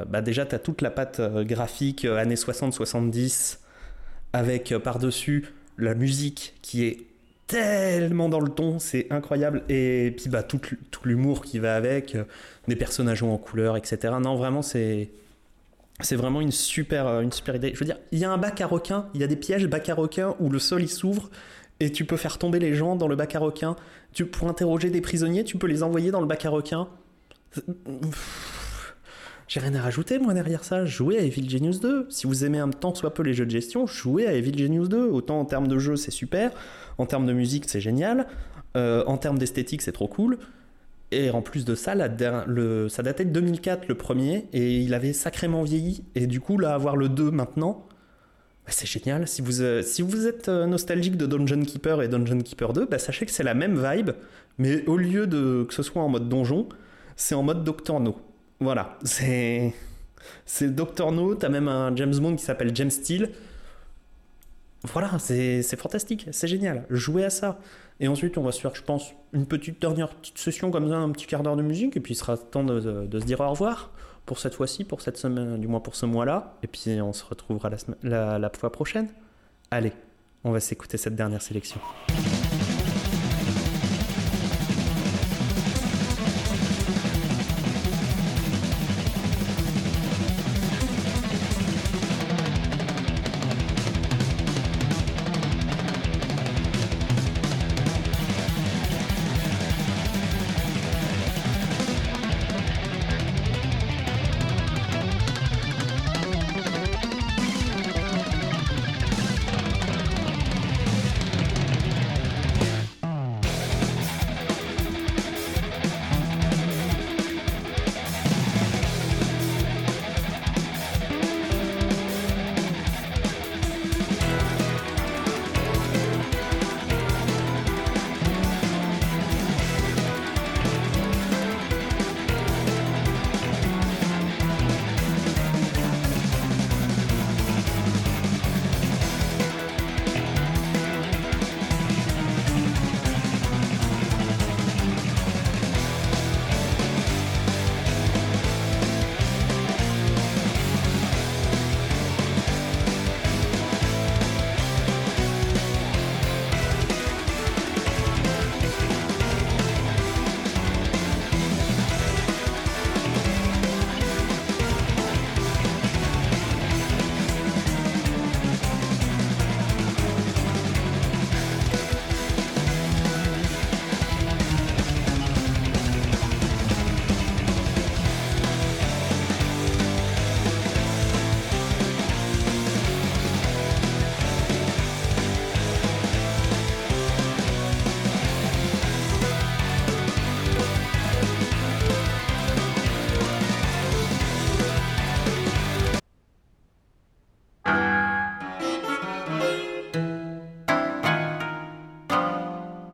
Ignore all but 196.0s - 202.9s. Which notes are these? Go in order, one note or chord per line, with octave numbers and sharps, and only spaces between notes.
E2 G2 G#5
F#2
A#2 C4 E4
C#4 A4
F#3
D#3 A3
F4 G#4 C5
E3
E3 G3 C4 D4 E4
D#3 E3 F4 F#5 G#5
A#4
F3 G3 B3 D4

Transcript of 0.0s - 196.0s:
Bah, déjà, tu as toute la patte euh, graphique euh, années 60-70 avec par-dessus la musique qui est tellement dans le ton, c'est incroyable. Et puis bah, tout, l'humour qui va avec, euh, des personnages en couleur, etc. Non, vraiment, c'est. C'est vraiment une super, euh, une super idée. Je veux dire, il y a un bac à requins, il y a des pièges bac à requins où le sol il s'ouvre et tu peux faire tomber les gens dans le bac à requins. Tu, pour interroger des prisonniers, tu peux les envoyer dans le bac à requins. J'ai rien à rajouter, moi, derrière ça. Jouez à Evil Genius 2. Si vous aimez un tant soit peu les jeux de gestion, jouez à Evil Genius 2. Autant en termes de jeu, c'est super. En termes de musique, c'est génial. Euh, en termes d'esthétique, c'est trop cool. Et en plus de ça, la le, ça datait de 2004, le premier, et il avait sacrément vieilli. Et du coup, là, avoir le 2 maintenant, bah, c'est génial. Si vous, euh, êtes euh, nostalgique de Dungeon Keeper et Dungeon Keeper 2, bah, sachez que c'est la même vibe, mais au lieu de que ce soit en mode donjon, c'est en mode Doctor No. Voilà, c'est c'est Doctor No. T'as même un James Bond qui s'appelle James Steele. Voilà, c'est fantastique, c'est génial. Jouez à ça. Et ensuite, on va se faire, je pense, une petite dernière petite session comme ça, un petit quart d'heure de musique, et puis il sera temps de, de- de se dire au revoir pour cette fois-ci, pour cette semaine, du moins pour ce mois-là. Et puis on se retrouvera la, la, la fois prochaine. Allez, on va s'écouter cette dernière sélection.